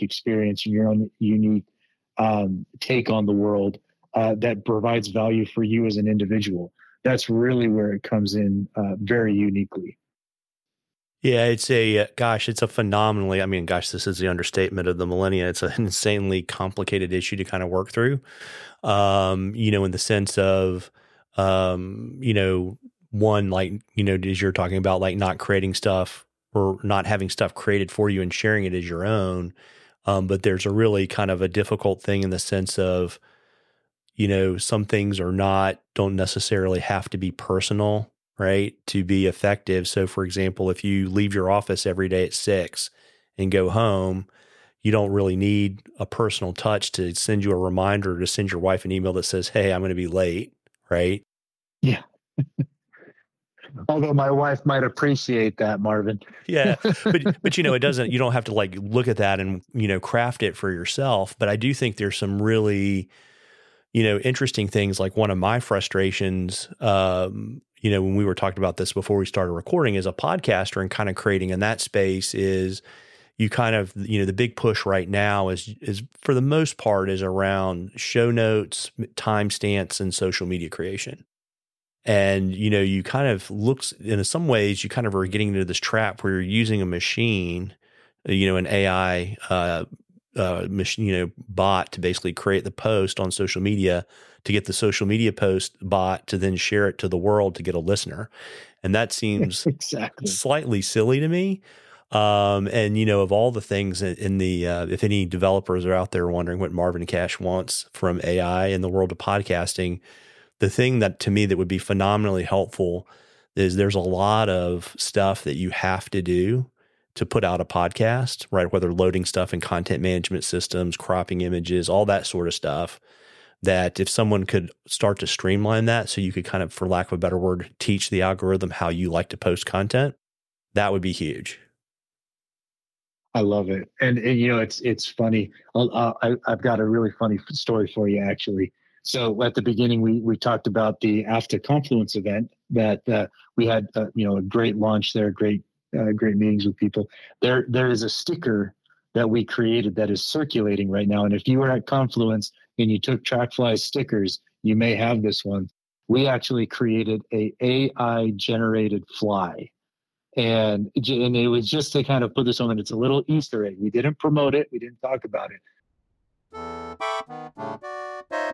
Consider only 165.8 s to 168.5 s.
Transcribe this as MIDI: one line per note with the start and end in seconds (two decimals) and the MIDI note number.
166.53 166.93 40
166.53 166.93 69
167.01 167.20 69
167.01 167.20 76
167.01 167.20 79
167.01 167.20 83
167.01 167.20 85
167.01 167.20 86
167.29 167.47 51
167.29 167.47 59
167.58 167.75 45
167.58 167.75 49
167.58 167.75 55
167.58 167.75 57
167.58 167.75 62
167.83 168.20 66
167.83 168.20 74
168.32 168.50 63
168.32 168.50 65
168.32 168.50 72
168.32 168.50 73
168.32 168.50 75
168.32 168.50 76